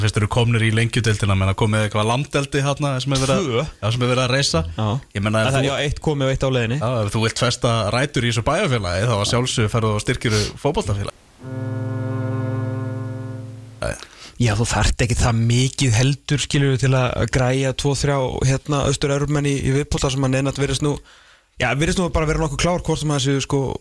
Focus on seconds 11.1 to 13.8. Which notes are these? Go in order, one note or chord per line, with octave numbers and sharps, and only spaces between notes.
A2 C3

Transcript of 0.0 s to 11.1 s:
fyrst eru komnir í lengjudeildina menn að komið eitthvað landeldi hérna sem er verið er verið að reysa Já. ég menna ef Það er þú, já eitt komið og eitt á leiðinni já, ef þú vilt festa rætur í þessu bæjarfélagi